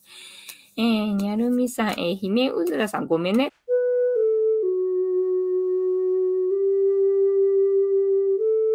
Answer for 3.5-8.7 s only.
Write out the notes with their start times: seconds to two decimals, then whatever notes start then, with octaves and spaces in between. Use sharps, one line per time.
3.68 B4
4.16 A4
4.63 F#4
6.51 G4
8.38 A4